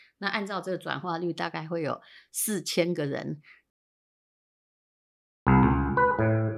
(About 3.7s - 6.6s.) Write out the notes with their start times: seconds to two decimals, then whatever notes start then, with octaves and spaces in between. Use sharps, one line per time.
5.47 C2
5.63 C#2
5.97 B4
6.19 A2